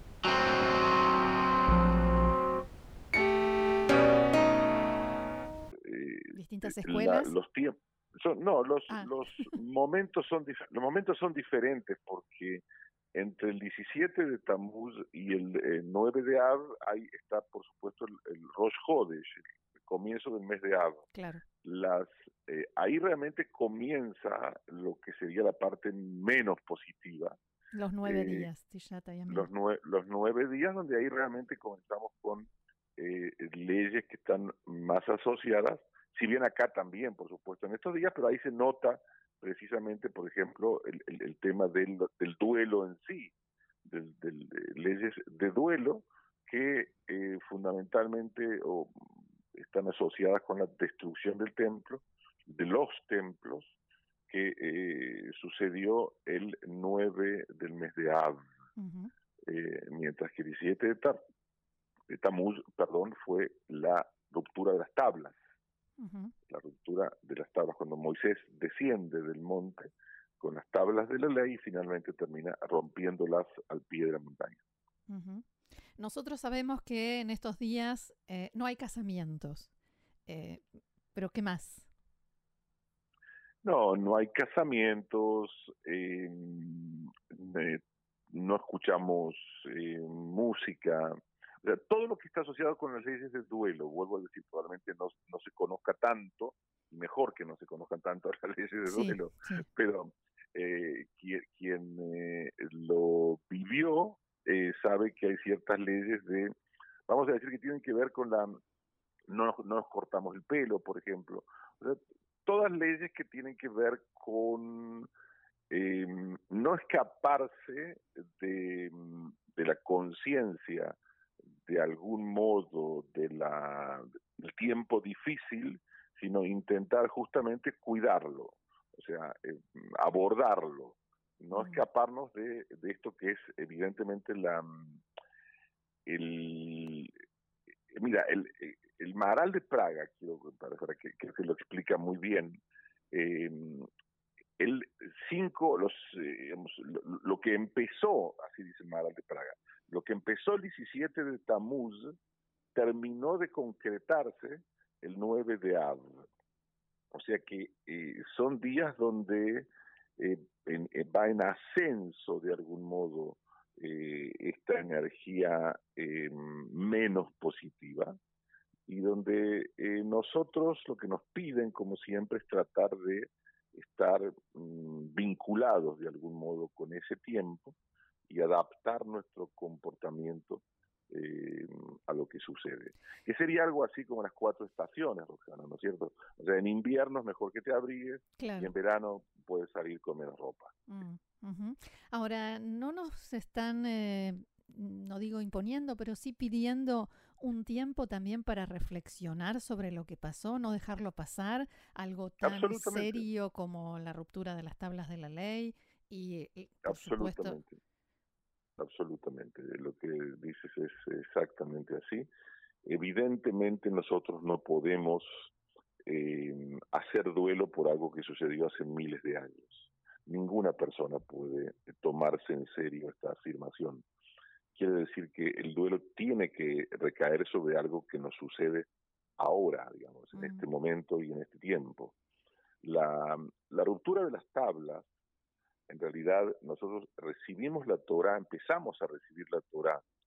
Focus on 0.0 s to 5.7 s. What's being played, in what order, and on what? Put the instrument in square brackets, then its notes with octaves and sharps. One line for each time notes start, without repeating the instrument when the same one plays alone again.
[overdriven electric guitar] F#3 C4
[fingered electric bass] A#1 F3
[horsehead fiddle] A3 G4 [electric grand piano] C#7
[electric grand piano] B2 B3 C#4 [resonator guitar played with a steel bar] G3
[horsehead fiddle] A3 [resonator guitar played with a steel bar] D#4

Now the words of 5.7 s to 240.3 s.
Eh, ¿Distintas escuelas? los tiempos no, los, ah. los momentos son los momentos son diferentes porque entre el 17 de Tammuz y el 9 de Av ahí está por supuesto el, Rosh Hodesh, el comienzo del mes de Av. Claro. Las eh, ahí realmente comienza lo que sería la parte menos positiva. Los nueve eh, días, los, los nueve días donde ahí realmente comenzamos con eh, leyes que están más asociadas si bien acá también, por supuesto, en estos días, pero ahí se nota precisamente, por ejemplo, el, tema del, duelo en sí, del, del leyes de duelo que eh, fundamentalmente o, están asociadas con la destrucción del templo, de los templos, que eh, sucedió el 9 del mes de Av, eh, mientras que el 17 de, de Tamuz, perdón, fue la ruptura de las tablas la ruptura de las tablas. Cuando Moisés desciende del monte, con las tablas de la ley y finalmente termina rompiéndolas al pie de la montaña. Nosotros sabemos que en estos días eh, no hay casamientos, eh, pero ¿qué más? No, no hay casamientos, eh, no escuchamos música, todo lo que está asociado con las leyes de duelo, vuelvo a decir, probablemente no, no se conozca tanto, y mejor que no se conozcan tanto las leyes de duelo, pero eh, quien, eh, lo vivió eh, sabe que hay ciertas leyes de, vamos a decir que tienen que ver con la, no, no nos cortamos el pelo, por ejemplo, todas leyes que tienen que ver con em, no escaparse de, de la conciencia de algún modo de la, del tiempo difícil, sino intentar justamente cuidarlo, o sea, eh, abordarlo, no escaparnos de, de, esto que es evidentemente la el mira el, el Maral de Praga quiero contar para que creo que lo explica muy bien eh, el cinco los eh, lo, lo, que empezó así dice Maral de Praga lo que empezó el 17 de Tamuz terminó de concretarse el 9 de Av. O sea que eh, son días donde eh, eh, va en ascenso de algún modo esta energía menos positiva y donde nosotros lo que nos piden, como siempre, es tratar de estar mm, vinculados de algún modo con ese tiempo y adaptar nuestro comportamiento eh, a lo que sucede. Que sería algo así como las cuatro estaciones, Roxana, ¿no es cierto? O sea, en invierno es mejor que te abrigues y en verano puedes salir con menos ropa. Mm, Ahora, no nos están, eh, no digo imponiendo, pero sí pidiendo un tiempo también para reflexionar sobre lo que pasó, no dejarlo pasar, algo tan serio como la ruptura de las tablas de la ley y, por supuesto absolutamente. Lo que dices es exactamente así. Evidentemente nosotros no podemos eh, hacer duelo por algo que sucedió hace miles de años. Ninguna persona puede tomarse en serio esta afirmación. Quiere decir que el duelo tiene que recaer sobre algo que nos sucede ahora, digamos, en este momento y en este tiempo. La, la ruptura de las tablas en realidad nosotros recibimos la Torah, empezamos a recibir la Torah